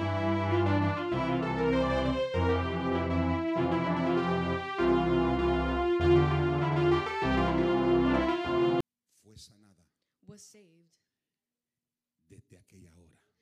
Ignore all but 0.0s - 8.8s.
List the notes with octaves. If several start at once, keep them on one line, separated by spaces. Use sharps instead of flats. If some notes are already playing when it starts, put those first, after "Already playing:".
Already playing: G2 E3 E4
F4
D4
D4
F4
C2 C3 E3 E4
F4
A4
A#4
C5
D5
C5
D5
C5
F2 C3 E3 A#4
G4
E4
E4
F2 C3 E3 F4
E4
D4
E4
F4
G4
C2 C3 E3 F4
F4
E2 D3 F4
G4
F4
E4
E4
F4
G4
A4
C2 C3 E3 G4
F4
E4
F4
D4
E4
F4
D2 C3 E3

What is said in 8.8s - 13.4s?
fue sanada was saved desde aquella hora.